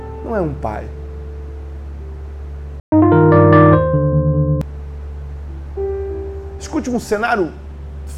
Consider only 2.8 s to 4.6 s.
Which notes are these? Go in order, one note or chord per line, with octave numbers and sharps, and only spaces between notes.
G2 D#4
F4
D#3 A#4
G2 D5
D#3 D5
D#2 C5
D3
D#2
D3